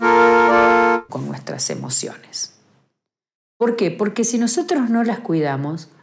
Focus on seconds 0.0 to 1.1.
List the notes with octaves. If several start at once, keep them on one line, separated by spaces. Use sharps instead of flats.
A#3 F4 A4 A#4
A#3 F4 A4 D5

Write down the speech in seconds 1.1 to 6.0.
con nuestras emociones. ¿Por qué? Porque si nosotros no las cuidamos,